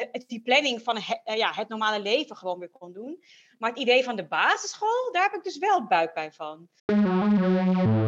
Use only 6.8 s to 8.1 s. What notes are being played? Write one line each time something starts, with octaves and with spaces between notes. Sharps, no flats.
G#3
F#3
G#3
F#3
A2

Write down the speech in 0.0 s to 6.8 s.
Die planning van het, uh, ja, het normale leven gewoon weer kon doen. Maar het idee van de basisschool, daar heb ik dus wel buikpijn van.